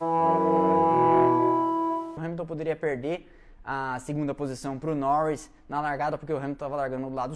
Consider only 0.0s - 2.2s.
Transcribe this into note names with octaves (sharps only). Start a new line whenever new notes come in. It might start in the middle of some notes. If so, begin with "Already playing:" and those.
Already playing: E3 E4
F#2
E3
E3
B2
B2